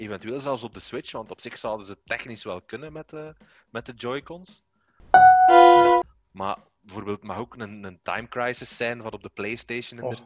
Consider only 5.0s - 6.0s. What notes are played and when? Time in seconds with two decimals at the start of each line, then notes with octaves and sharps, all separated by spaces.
5.14 F#5
5.49 F4 B4